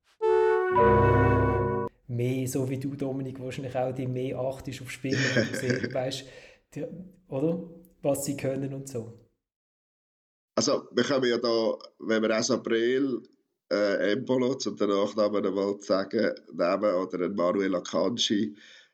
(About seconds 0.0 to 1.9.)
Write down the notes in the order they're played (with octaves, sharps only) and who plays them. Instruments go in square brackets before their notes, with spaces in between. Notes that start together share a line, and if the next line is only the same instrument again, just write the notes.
[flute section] F#4 [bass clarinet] A4
[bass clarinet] C#2 [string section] G#2 C3 [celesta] A#4 D5 B5